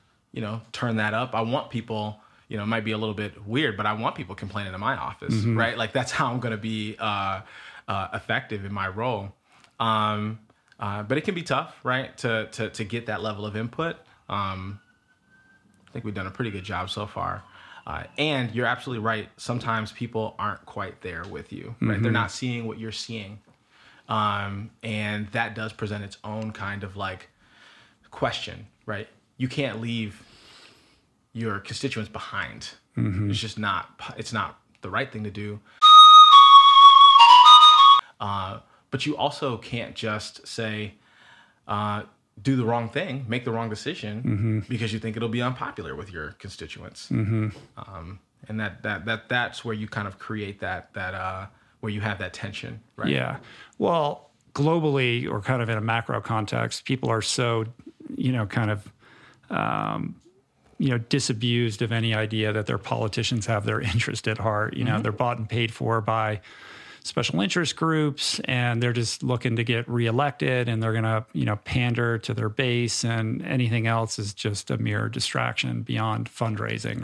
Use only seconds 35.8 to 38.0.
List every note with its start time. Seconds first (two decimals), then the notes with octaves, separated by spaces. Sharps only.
35.82 D#6
36.31 C#6
37.19 A#5
37.28 B5
37.44 D#6
37.61 D#6
37.77 C#6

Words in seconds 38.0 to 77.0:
Uh, but you also can't just say, uh, do the wrong thing, make the wrong decision because you think it'll be unpopular with your constituents. Um, and that that that that's where you kind of create that that uh, where you have that tension, right? Yeah. Well, globally or kind of in a macro context, people are so, you know, kind of, um, you know, disabused of any idea that their politicians have their interest at heart. You know, they're bought and paid for by special interest groups and they're just looking to get reelected and they're going to, you know, pander to their base and anything else is just a mere distraction beyond fundraising,